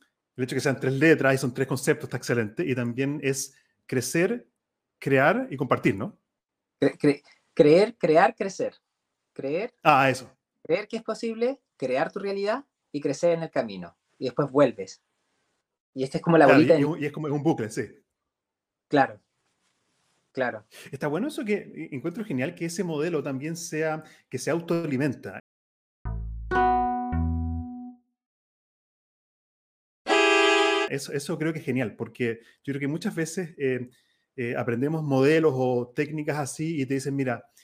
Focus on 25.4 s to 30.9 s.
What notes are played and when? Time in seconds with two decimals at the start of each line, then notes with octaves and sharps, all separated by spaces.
26.05 A1
26.51 B3 F#4
27.12 E2
30.06 E4 G4 G#4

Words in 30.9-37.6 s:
Eso, eso creo que es genial, porque yo creo que muchas veces eh, eh, aprendemos modelos o técnicas así y te dicen, mira,